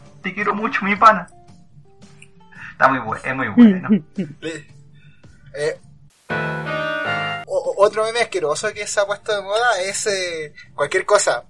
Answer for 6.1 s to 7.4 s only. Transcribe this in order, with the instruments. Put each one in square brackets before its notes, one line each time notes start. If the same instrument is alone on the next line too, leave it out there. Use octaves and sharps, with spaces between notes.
[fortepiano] D#2 F3 A3 [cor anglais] B4 [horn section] D#5 E5 A5
[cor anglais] D4 [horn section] D#4
[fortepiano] G#2 D#3 [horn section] G4 A4 A#5 [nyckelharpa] F5